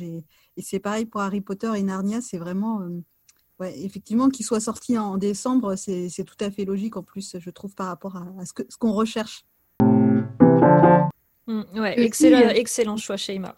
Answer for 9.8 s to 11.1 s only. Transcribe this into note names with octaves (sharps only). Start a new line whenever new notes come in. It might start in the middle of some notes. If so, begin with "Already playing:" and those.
Already playing: A2 C3
C3 E3
D3 F3
D3 F3